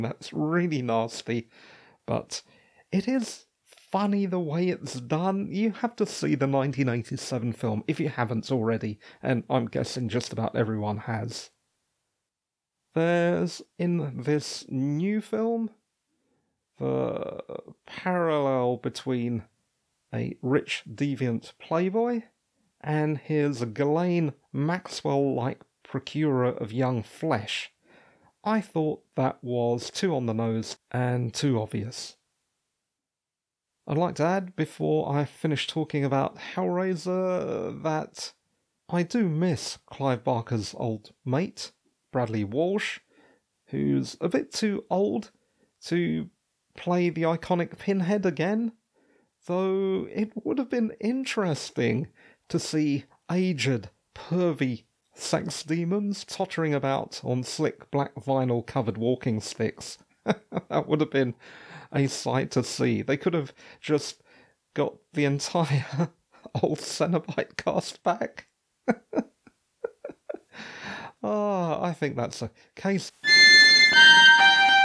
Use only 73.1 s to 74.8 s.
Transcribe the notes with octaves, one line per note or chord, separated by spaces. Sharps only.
A6 C7
A#5 G6
G5